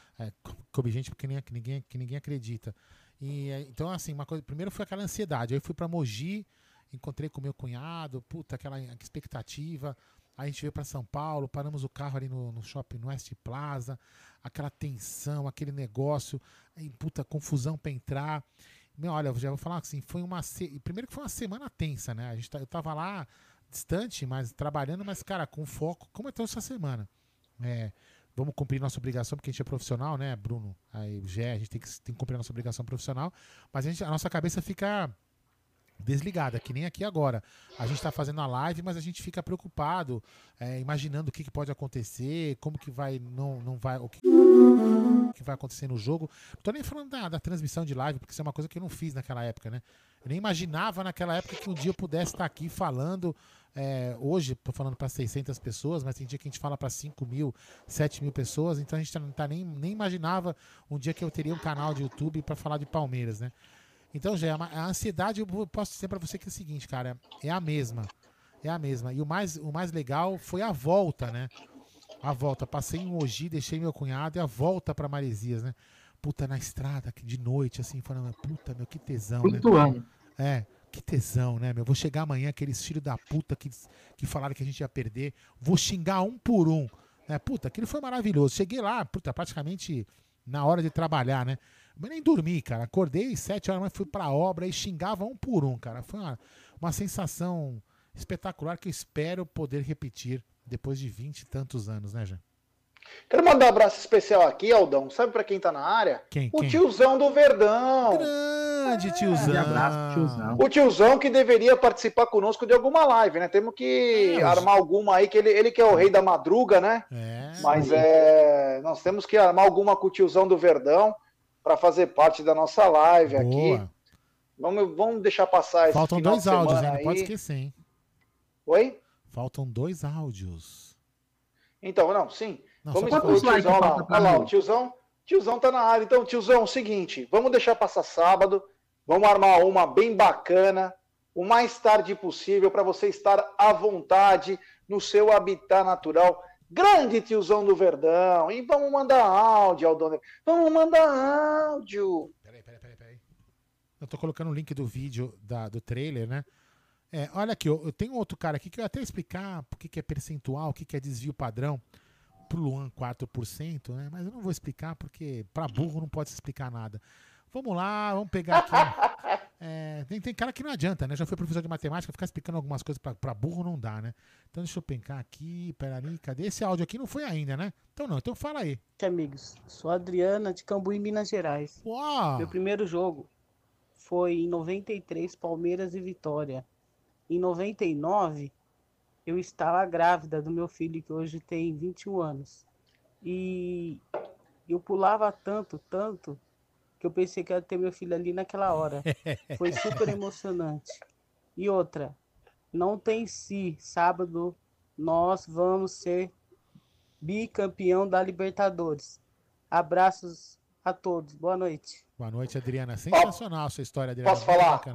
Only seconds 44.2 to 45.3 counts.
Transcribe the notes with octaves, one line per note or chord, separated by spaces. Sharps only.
C4 F#4
E4
F#4
B3
A3
B3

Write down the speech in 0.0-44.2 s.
É, coube gente porque nem, que, ninguém, que ninguém acredita. E, então, assim, uma coisa, primeiro foi aquela ansiedade. Aí fui para Mogi, encontrei com meu cunhado, puta, aquela expectativa. Aí a gente veio para São Paulo, paramos o carro ali no, no shopping no West Plaza, aquela tensão, aquele negócio, aí, puta, confusão para entrar. Meu, olha, eu já vou falar assim, foi uma. Se... Primeiro que foi uma semana tensa, né? A gente, tá, eu tava lá distante, mas trabalhando, mas, cara, com foco, como é tão essa semana. É, vamos cumprir nossa obrigação, porque a gente é profissional, né, Bruno? Aí Gé, a gente tem que, tem que cumprir nossa obrigação profissional, mas a, gente, a nossa cabeça fica desligada, que nem aqui agora. A gente está fazendo a live, mas a gente fica preocupado, é, imaginando o que, que, pode acontecer, como que vai, não, não vai, o que,